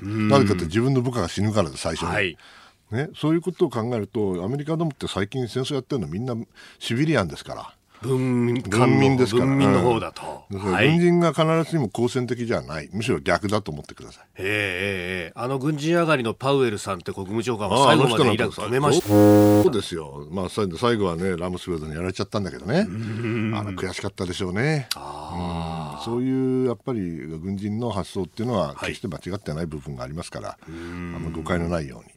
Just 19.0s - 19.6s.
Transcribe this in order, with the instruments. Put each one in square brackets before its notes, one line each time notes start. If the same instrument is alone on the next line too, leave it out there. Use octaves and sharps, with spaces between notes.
[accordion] G#2